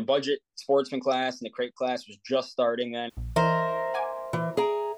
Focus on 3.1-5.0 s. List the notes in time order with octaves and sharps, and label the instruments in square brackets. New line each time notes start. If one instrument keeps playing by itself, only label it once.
[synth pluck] A#1
[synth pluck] E3 [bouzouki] A#4 C5 [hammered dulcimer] E5
[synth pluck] F#5 G#5 D6
[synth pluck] A#2 [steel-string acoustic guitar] E3
[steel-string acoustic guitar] G#4 A#5 [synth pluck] D7